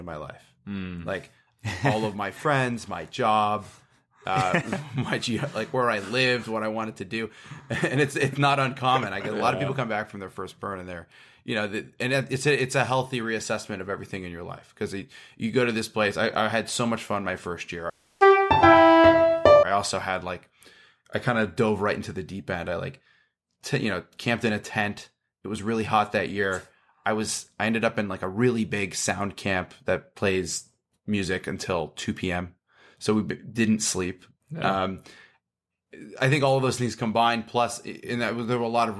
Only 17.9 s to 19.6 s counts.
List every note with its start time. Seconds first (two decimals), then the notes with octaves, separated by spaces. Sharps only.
18.22 G4
18.51 A5
18.63 E4 G5
19.04 E5
19.45 D5